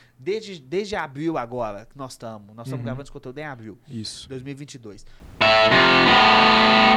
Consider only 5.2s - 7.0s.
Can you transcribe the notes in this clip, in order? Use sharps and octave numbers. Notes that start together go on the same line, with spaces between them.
A2 E5
C3 F3
A2 B3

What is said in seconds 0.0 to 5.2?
Desde, desde abril agora, que nós estamos. Nós estamos Uhum. gravando esse conteúdo em abril. isso. 2022.